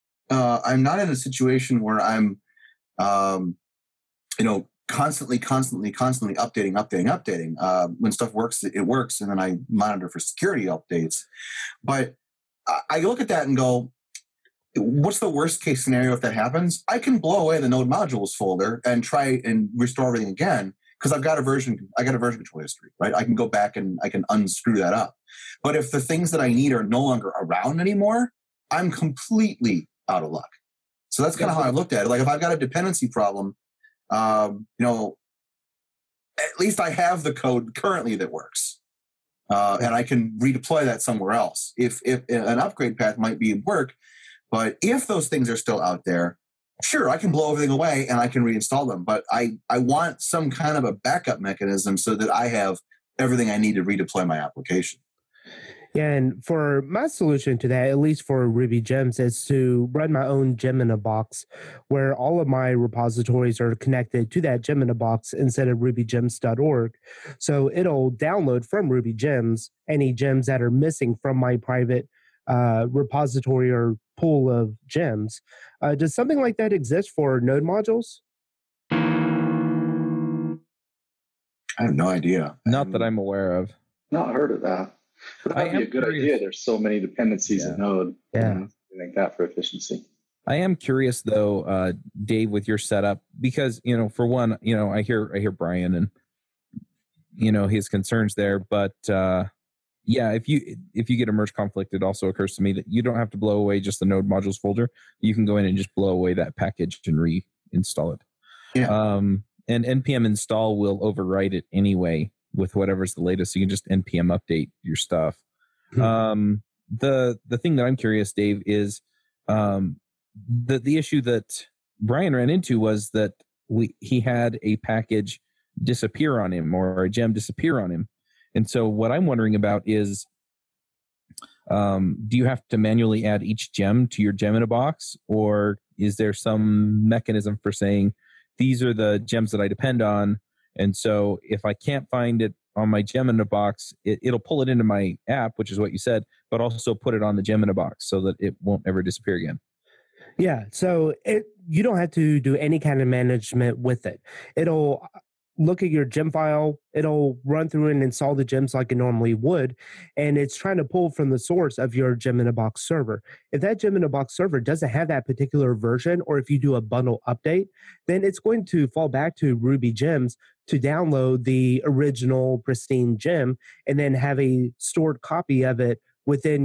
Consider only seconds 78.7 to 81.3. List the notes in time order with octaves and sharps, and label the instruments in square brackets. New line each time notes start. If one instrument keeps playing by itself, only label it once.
[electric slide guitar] D#3 E3 A#3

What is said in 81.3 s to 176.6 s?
I have no idea. Not that I'm aware of. Not heard of that. But that'd be a good curious. idea. There's so many dependencies yeah. in Node. Yeah. like that for efficiency. I am curious though, uh, Dave, with your setup, because you know, for one, you know, I hear I hear Brian and you know his concerns there, but uh, yeah, if you if you get a merge conflict, it also occurs to me that you don't have to blow away just the node modules folder. You can go in and just blow away that package and reinstall it. Yeah. Um, and npm install will overwrite it anyway with whatever's the latest. So you can just npm update your stuff. Hmm. Um, the the thing that I'm curious, Dave, is um, the the issue that Brian ran into was that we he had a package disappear on him or a gem disappear on him, and so what I'm wondering about is. Um, do you have to manually add each gem to your gem in a box, or is there some mechanism for saying these are the gems that I depend on? And so if I can't find it on my gem in a box, it, it'll pull it into my app, which is what you said, but also put it on the gem in a box so that it won't ever disappear again. Yeah. So it you don't have to do any kind of management with it. It'll uh, look at your gem file, it'll run through and install the gems like it normally would. And it's trying to pull from the source of your gem in a box server. If that gem in a box server doesn't have that particular version, or if you do a bundle update, then it's going to fall back to Ruby gems to download the original pristine gem and then have a stored copy of it within